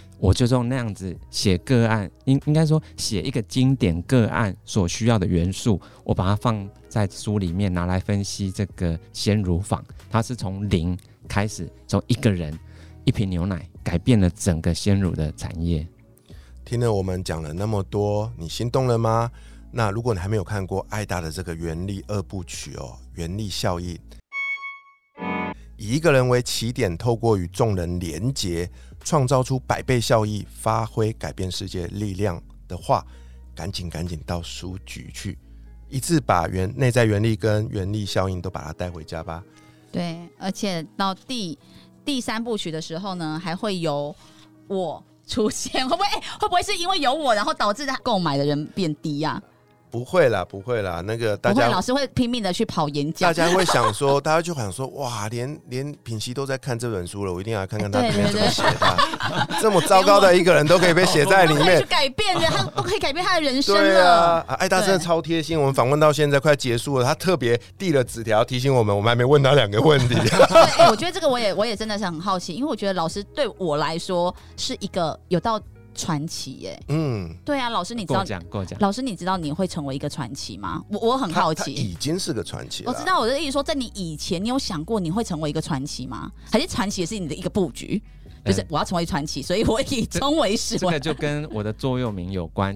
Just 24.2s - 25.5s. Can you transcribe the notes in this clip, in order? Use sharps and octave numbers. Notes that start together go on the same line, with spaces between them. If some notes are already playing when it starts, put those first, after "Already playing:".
C#6
F#2 C#3 G#3 B3 D4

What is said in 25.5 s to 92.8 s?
以一个人为起点，透过与众人连结，创造出百倍效益，发挥改变世界力量的话，赶紧赶紧到书局去，一次把原内在原力跟原力效应都把它带回家吧。对，而且到第第三部曲的时候呢，还会有我出现， 会不会、会不会是因为有我，然后导致他购买的人变低呀、不会啦，不会啦，那个大不会，家老师会拼命的去跑演讲大讲。家会想说，大家就想说，哇，连连品熙都在看这本书了，我一定要看看他 对里面怎么写的。这么糟糕的一个人都可以被写在里面可以去面。改变的，他都可以改变他的人生对了。啊，啊艾达真的对超贴心。我们访问到现在快结束了，他特别递了纸条提醒我们，我们还没问他两个问题。对，哎、我觉得这个我也我也真的是很好奇，因为我觉得老师对我来说是一个有到传奇耶。嗯，对啊，老师你知过道，讲过讲。老师你知道你会成为一个传奇吗？我我很好奇。已经是个传奇了。我知道我的意思说，在你以前，你有想过你会成为一个传奇吗？还是传奇也是你的一个布局？就是嗯我要成为传奇，所以我以终为始。这个就跟我的座右铭有关。